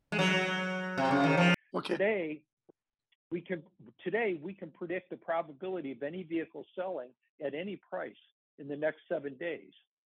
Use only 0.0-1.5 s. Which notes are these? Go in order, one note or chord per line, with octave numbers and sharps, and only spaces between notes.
G#3
F#3
C3
C#3
D#3
F3